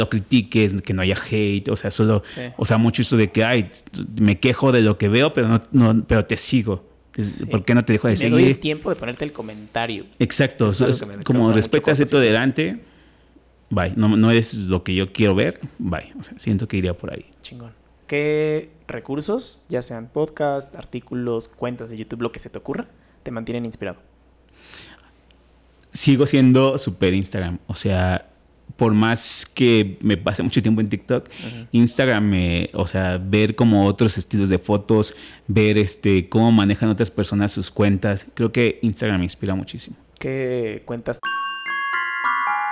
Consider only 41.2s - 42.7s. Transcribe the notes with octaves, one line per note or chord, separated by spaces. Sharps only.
C#6 G6 F7
C#6 G#6 C7
C6 F6 A6 B6 C7
B5 C#6 D6 F6 F#6
G#5 F6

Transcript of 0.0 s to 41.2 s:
lo critiques, que no haya hate, o sea, solo, Sí. o sea, mucho eso de que, ay, me quejo de lo que veo, pero no, no pero te sigo. Sí. ¿Por qué no te dejo de Me doy el seguir? tiempo de ponerte el comentario. Exacto, Eso es me como causa mucho respeta, sé conflicto. tolerante, bye. No, no es lo que yo quiero ver, bye. O sea, siento que iría por ahí. Chingón. ¿Qué recursos, ya sean podcast, artículos, cuentas de YouTube, lo que se te ocurra, te mantienen inspirado? Sigo siendo super Instagram, o sea, por más que me pase mucho tiempo en TikTok. Instagram me, o sea, ver como otros estilos de fotos, ver este cómo manejan otras personas sus cuentas, creo que Instagram me inspira muchísimo. ¿Qué cuentas